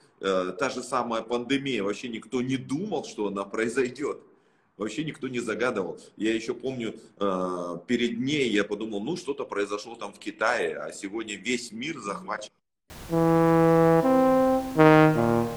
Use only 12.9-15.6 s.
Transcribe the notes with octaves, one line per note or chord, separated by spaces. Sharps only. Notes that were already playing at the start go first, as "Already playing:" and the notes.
E3
C4
D#3
A#2